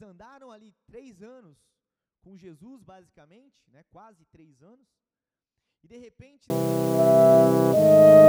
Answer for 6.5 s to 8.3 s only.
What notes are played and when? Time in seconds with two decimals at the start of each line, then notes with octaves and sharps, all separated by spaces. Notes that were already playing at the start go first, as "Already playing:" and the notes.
Already playing: C2 C3 E3
6.95 E5
7.74 G#2 D#3 A3 D#5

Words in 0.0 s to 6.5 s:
andaram ali três anos com Jesus, basicamente, né, quase três anos, e de repente,